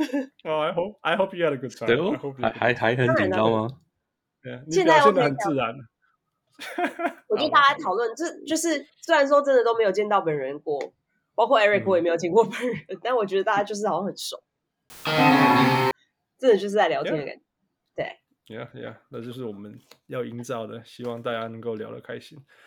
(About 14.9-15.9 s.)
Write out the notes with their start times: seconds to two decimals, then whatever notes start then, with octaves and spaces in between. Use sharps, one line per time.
15.07 D#3
15.18 D3 C4
15.31 C#3
15.43 B2
15.56 C3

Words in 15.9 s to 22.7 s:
真的就是在聊天的感觉。对，Yeah, Yeah，那就是我们要营造的，希望大家能够聊得开心。